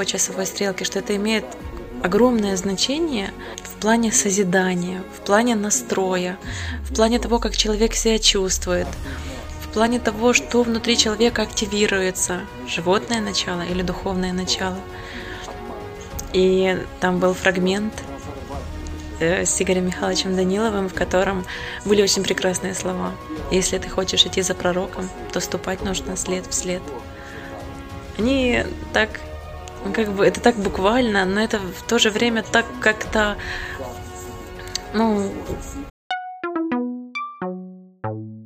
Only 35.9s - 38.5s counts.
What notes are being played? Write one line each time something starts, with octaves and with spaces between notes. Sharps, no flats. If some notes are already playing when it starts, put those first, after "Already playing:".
F#5
F4
E4
B3
D6
F#3
A2